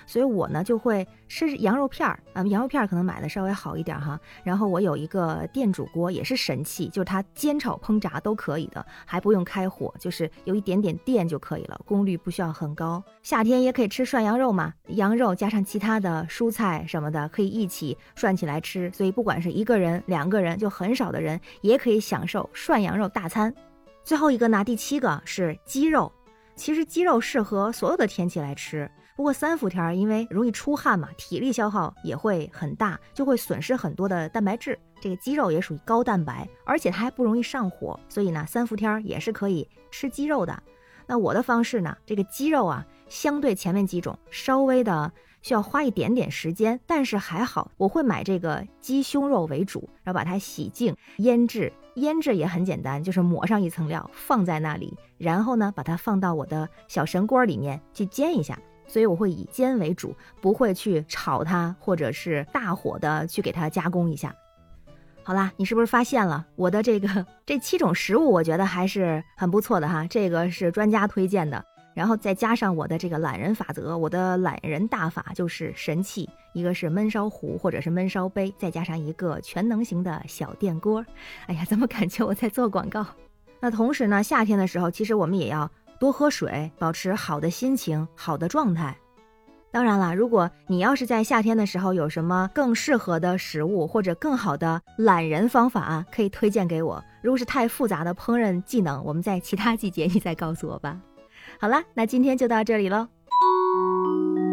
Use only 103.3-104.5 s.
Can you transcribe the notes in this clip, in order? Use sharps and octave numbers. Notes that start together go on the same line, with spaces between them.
B5
F#4 A#5 C#6
F#3
D#4
F#3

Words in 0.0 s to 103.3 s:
所以我呢就会吃羊肉片儿啊，羊肉片儿可能买的稍微好一点哈。然后我有一个电煮锅，也是神器，就是它煎炒烹炸都可以的，还不用开火，就是有一点点电就可以了，功率不需要很高。夏天也可以吃涮羊肉嘛，羊肉加上其他的蔬菜什么的，可以一起涮起来吃。所以不管是一个人、两个人，就很少的人也可以享受涮羊肉大餐。最后一个呢，第七个是鸡肉。其实鸡肉适合所有的天气来吃，不过三伏天儿因为容易出汗嘛，体力消耗也会很大，就会损失很多的蛋白质。这个鸡肉也属于高蛋白，而且它还不容易上火，所以呢，三伏天儿也是可以吃鸡肉的。那我的方式呢，这个鸡肉啊，相对前面几种稍微的需要花一点点时间，但是还好，我会买这个鸡胸肉为主，然后把它洗净、腌制。腌制也很简单，就是抹上一层料放在那里，然后呢，把它放到我的小神锅里面去煎一下。所以我会以煎为主，不会去炒它，或者是大火的去给它加工一下。好啦，你是不是发现了我的这个这七种食物？我觉得还是很不错的哈。这个是专家推荐的。然后再加上我的这个懒人法则，我的懒人大法就是神器，一个是焖烧壶或者是焖烧杯，再加上一个全能型的小电锅。哎呀，怎么感觉我在做广告？那同时呢，夏天的时候，其实我们也要多喝水，保持好的心情、好的状态。当然了，如果你要是在夏天的时候有什么更适合的食物或者更好的懒人方法，可以推荐给我。如果是太复杂的烹饪技能，我们在其他季节你再告诉我吧。好了，那今天就到这里喽。